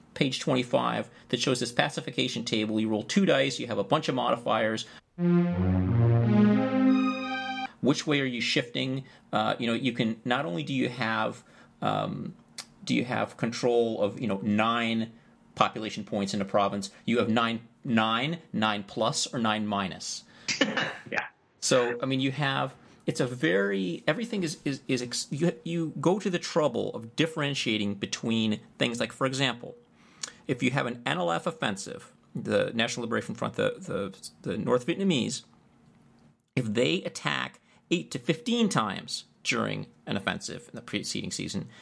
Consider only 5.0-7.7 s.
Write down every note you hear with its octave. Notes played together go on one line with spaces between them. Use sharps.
F3
F#2
A#2
G#3
C4
D#6
G5